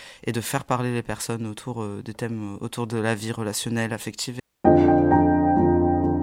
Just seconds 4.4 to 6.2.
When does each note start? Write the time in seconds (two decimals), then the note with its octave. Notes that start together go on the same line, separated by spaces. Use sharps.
4.64 F2 D3 F3 D#5 G5
4.88 D#5 G5
5.11 F2 D3 F3 G5 A#5
5.57 F2 D3 F3
6.03 D3 F3